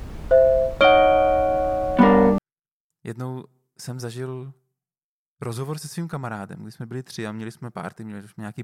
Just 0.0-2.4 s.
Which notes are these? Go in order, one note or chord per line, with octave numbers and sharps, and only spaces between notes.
C5 E5
D#4 C#5 D#5 F#5 F6 D7 G7
G3 B3 D4 A#4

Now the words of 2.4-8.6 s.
jednou jsem zažil rozhovor se svým kamarádem, kdy jsme byli tři a měli jsme párty, měli jsme nějaký